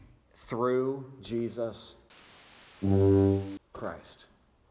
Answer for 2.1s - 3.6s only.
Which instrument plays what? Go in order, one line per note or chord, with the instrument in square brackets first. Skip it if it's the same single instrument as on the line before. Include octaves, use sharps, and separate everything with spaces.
[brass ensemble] G2